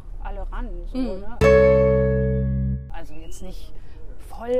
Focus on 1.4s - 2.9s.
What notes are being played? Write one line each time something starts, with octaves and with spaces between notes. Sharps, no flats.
C2 A4 C#5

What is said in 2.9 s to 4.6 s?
Also jetzt nicht voll, Mhm.